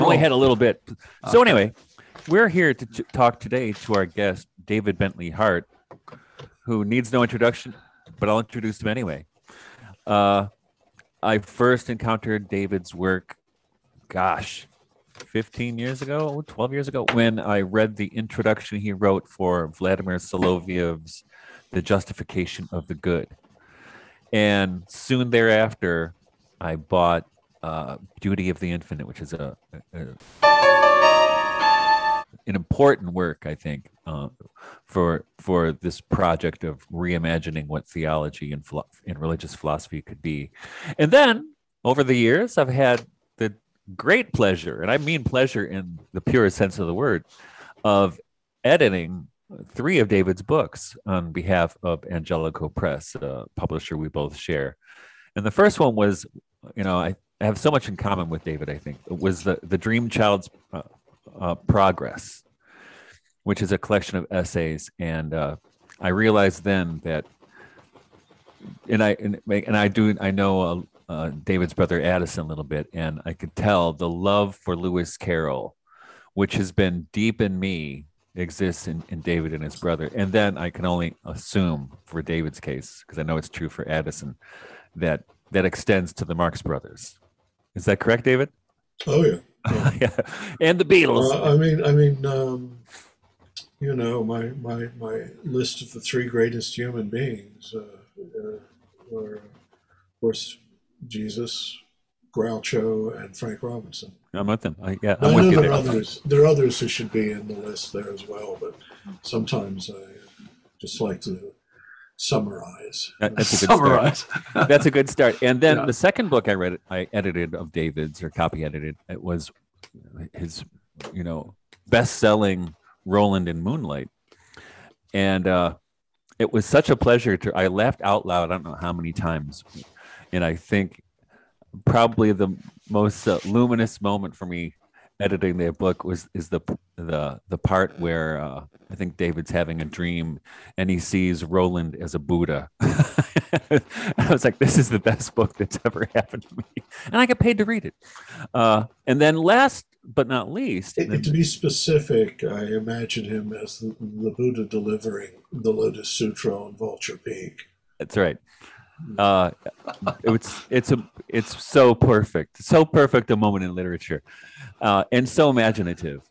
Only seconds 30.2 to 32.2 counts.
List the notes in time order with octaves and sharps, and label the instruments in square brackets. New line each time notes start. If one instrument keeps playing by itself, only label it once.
[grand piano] D5 [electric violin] A5
[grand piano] C#5
D5
[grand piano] D#5 [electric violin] A#5
[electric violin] A5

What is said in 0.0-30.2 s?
only had a little bit. So Okay. anyway, we're here to t- talk today to our guest David Bentley Hart, who needs no introduction, but I'll introduce him anyway. Uh, I first encountered David's work, gosh, 15 years ago, 12 years ago, when I read the introduction he wrote for Vladimir Solovyev's The Justification of the Good. And soon thereafter, I bought uh, Beauty of the Infinite, which is a, a-